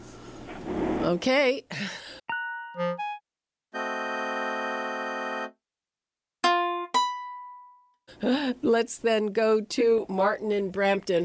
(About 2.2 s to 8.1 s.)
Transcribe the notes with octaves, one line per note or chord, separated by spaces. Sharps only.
A#5 F#6
F3
G#5
A3 C4 F#4 D#5 G6
F4
B5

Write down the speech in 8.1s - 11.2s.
Let's then go to Martin in Brampton.